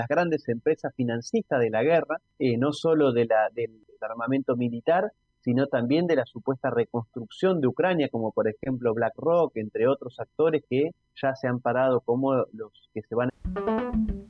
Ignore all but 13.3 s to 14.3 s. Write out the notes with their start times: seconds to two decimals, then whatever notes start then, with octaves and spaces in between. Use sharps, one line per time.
13.45 F#3
13.56 G3
13.67 A3
13.78 B3
13.93 A3
14.08 G3